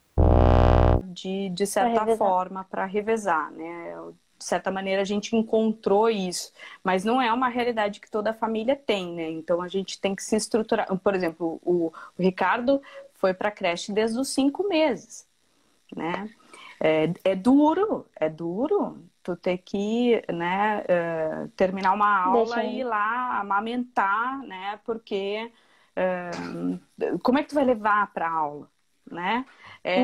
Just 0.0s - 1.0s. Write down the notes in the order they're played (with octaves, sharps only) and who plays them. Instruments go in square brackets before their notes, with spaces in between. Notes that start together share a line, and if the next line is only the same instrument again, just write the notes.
[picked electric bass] E1 [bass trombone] B1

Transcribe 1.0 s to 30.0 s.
de, de certa forma para revezar, né, de certa maneira a gente encontrou isso, mas não é uma realidade que toda a família tem, né, então a gente tem que se estruturar, por exemplo, o, o Ricardo foi para a creche desde os cinco meses, né, é, é duro, é duro tu ter que né, uh, terminar uma aula e ir lá amamentar, né? Porque uh, como é que tu vai levar para aula? Né? É,